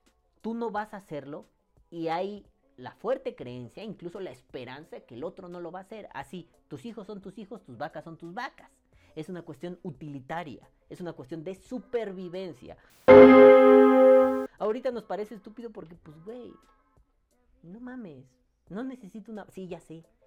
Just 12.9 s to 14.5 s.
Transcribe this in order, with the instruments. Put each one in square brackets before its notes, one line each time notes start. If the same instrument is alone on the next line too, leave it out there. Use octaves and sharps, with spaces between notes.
[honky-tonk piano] C4 G#4 C7